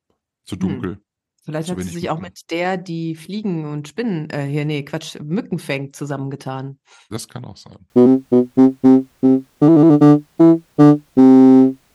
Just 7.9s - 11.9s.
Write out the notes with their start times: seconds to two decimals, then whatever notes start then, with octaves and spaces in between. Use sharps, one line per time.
7.96 B2
8.06 C3
8.32 B2
8.57 C3
8.84 C3
9.23 C3
9.61 D3
9.69 E3
9.76 D3
9.83 E3
9.90 D3
10.01 D3
10.39 E3
10.79 D3
11.17 C3